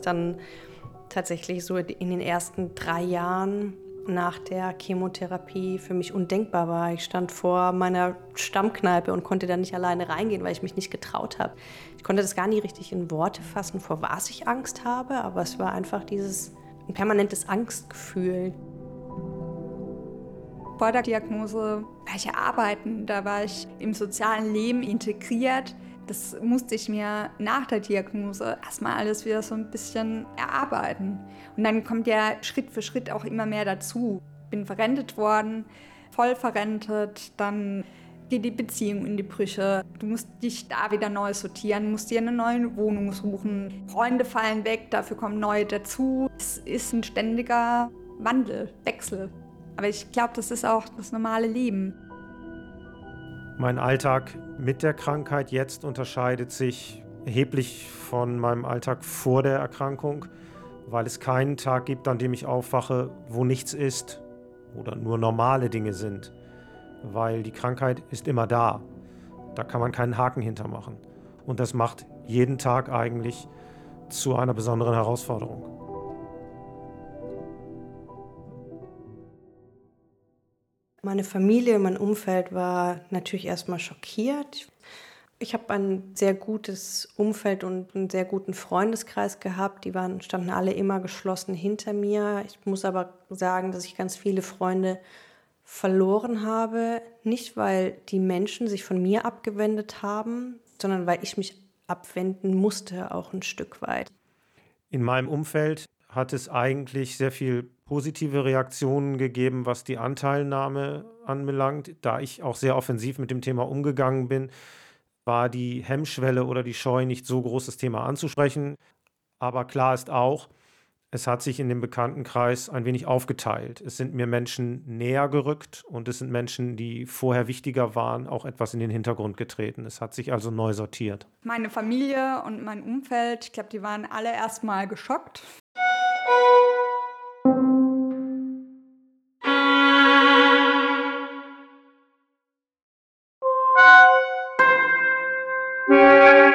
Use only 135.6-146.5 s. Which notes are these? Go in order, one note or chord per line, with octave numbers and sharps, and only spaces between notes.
F#5
B4 B5
C4
C#4 B4
C5
F#5
C5
C#4 G4